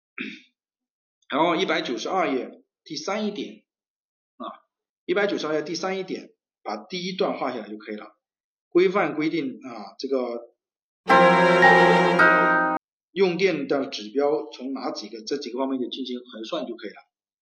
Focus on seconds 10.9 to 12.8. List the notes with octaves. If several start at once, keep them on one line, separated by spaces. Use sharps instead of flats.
F3 F#3 C4 E4 A#4
G5 G#5 A#6
D#4 F6 F#6